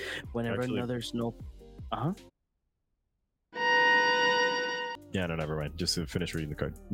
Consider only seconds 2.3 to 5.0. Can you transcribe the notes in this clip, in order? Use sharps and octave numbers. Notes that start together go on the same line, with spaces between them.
B4 A#5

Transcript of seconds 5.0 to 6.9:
Yeah, no, never mind. Just to finish reading the card.